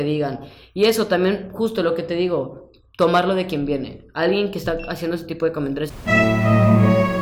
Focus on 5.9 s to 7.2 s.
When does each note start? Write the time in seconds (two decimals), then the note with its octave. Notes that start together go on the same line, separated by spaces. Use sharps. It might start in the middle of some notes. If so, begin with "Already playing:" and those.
6.07 A2 F#3 E5
6.43 D#5
6.81 C#5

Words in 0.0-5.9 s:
digan. Y eso también, justo lo que te digo, tomarlo de quien viene. Alguien que está haciendo ese tipo de comentarios